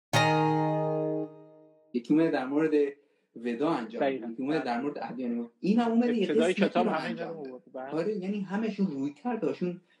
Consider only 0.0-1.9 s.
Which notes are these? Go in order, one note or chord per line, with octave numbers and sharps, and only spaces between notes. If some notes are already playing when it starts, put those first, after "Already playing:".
D#3 G#4 D#5 A#5